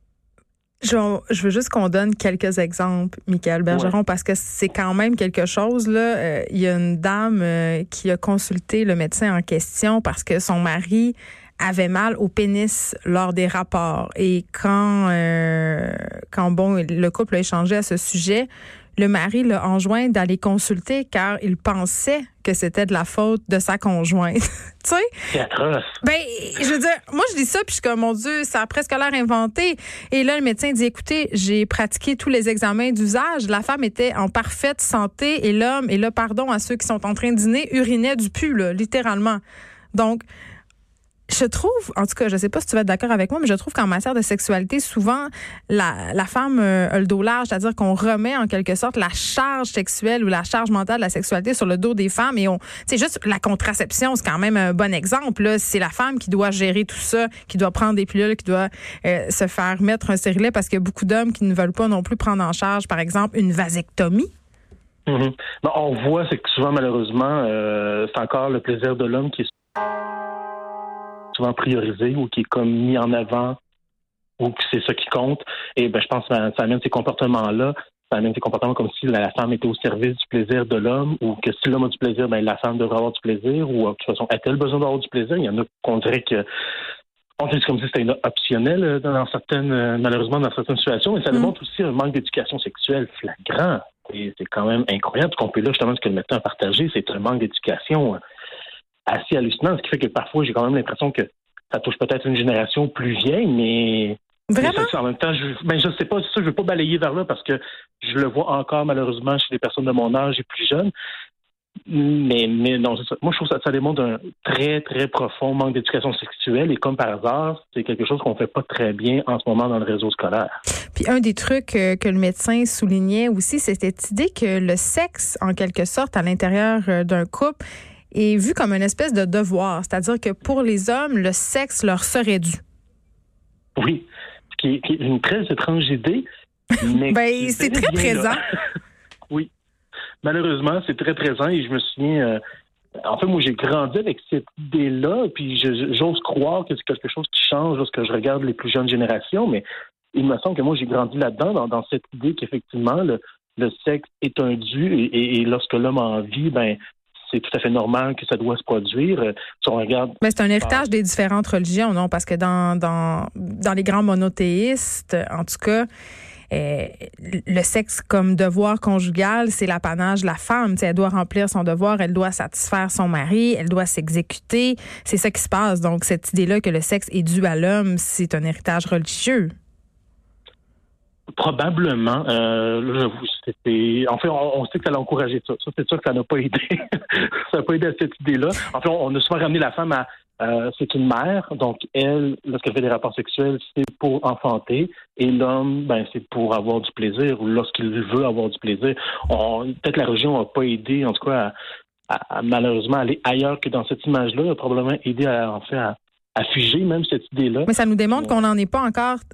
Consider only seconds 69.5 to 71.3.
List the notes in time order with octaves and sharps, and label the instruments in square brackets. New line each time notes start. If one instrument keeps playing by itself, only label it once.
[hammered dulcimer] G#3 G4 A#5